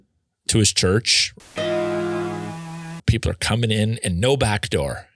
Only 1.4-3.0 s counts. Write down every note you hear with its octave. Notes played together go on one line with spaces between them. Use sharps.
G#2 E3 F4 D#5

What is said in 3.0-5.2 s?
People are coming in and no back door.